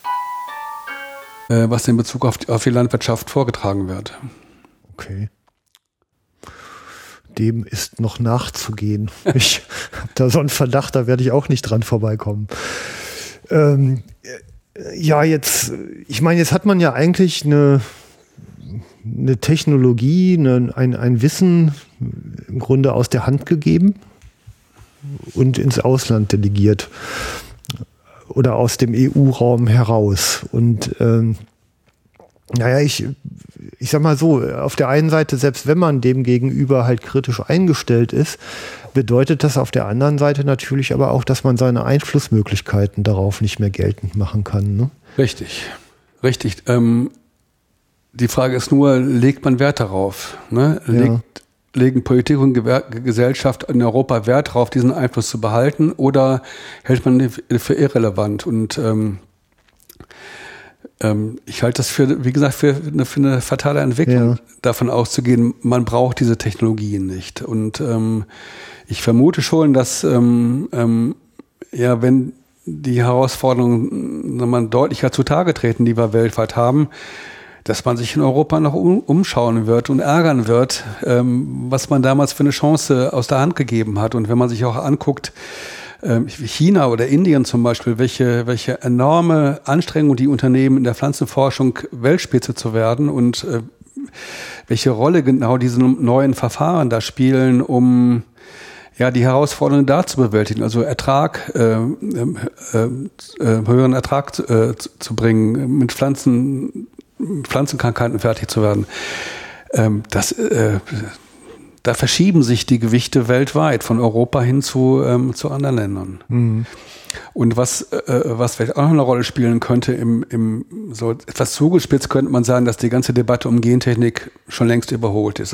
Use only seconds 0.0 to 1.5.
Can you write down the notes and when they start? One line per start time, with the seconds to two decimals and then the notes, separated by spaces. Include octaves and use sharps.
0.04 G#5 B5 F#6
0.48 D5 A5 A#5 D6
0.87 C#4 C#5 F6 G6
1.22 A4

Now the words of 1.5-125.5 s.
äh, was in Bezug auf die, auf die Landwirtschaft vorgetragen wird. Okay dem ist noch nachzugehen. ich habe da so einen Verdacht, da werde ich auch nicht dran vorbeikommen. Ähm, ja, jetzt, ich meine, jetzt hat man ja eigentlich eine, eine Technologie, eine, ein, ein Wissen im Grunde aus der Hand gegeben und ins Ausland delegiert oder aus dem EU-Raum heraus. Und ähm, naja, ich, ich sag mal so, auf der einen Seite, selbst wenn man dem gegenüber halt kritisch eingestellt ist, bedeutet das auf der anderen Seite natürlich aber auch, dass man seine Einflussmöglichkeiten darauf nicht mehr geltend machen kann. Ne? Richtig, richtig. Ähm, die Frage ist nur, legt man Wert darauf? Ne? Legt, ja. Legen Politik und Gesellschaft in Europa Wert darauf, diesen Einfluss zu behalten, oder hält man ihn für irrelevant? Und ähm, ich halte das für, wie gesagt, für eine, für eine fatale Entwicklung, ja. davon auszugehen, man braucht diese Technologien nicht. Und ähm, ich vermute schon, dass ähm, ähm, ja, wenn die Herausforderungen man deutlicher zutage treten, die wir weltweit haben, dass man sich in Europa noch um, umschauen wird und ärgern wird, ähm, was man damals für eine Chance aus der Hand gegeben hat. Und wenn man sich auch anguckt, ähm, China oder Indien zum Beispiel, welche, welche enorme Anstrengung die Unternehmen in der Pflanzenforschung Weltspitze zu werden und äh, welche Rolle genau diese neuen Verfahren da spielen, um ja, die Herausforderungen da zu bewältigen, also Ertrag, äh, äh, äh, höheren Ertrag zu, äh, zu bringen, mit Pflanzen, Pflanzenkrankheiten fertig zu werden. Ähm, das, äh, da verschieben sich die Gewichte weltweit von Europa hin zu, ähm, zu anderen Ländern. Mhm. Und was, äh, was vielleicht auch noch eine Rolle spielen könnte, im, im, so etwas zugespitzt könnte man sagen, dass die ganze Debatte um Gentechnik schon längst überholt ist.